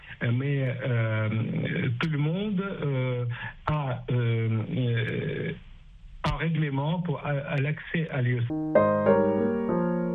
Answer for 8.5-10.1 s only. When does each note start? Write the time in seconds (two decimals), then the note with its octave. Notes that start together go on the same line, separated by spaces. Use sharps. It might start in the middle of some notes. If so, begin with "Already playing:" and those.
Already playing: D#3
8.75 G#2 C5 D#5
9.06 G3 A#4 C#5
9.38 A#3
9.69 F3